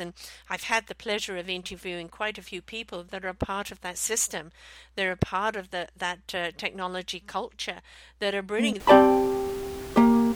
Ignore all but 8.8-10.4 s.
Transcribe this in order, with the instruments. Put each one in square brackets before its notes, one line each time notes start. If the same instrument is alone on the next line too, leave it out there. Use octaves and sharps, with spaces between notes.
[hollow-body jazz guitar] C4 G4 D5 A5 B5
A#3 G4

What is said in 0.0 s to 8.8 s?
And I've had the pleasure of interviewing quite a few people that are part of that system. They're a part of the, that uh, technology culture that are bringing mm.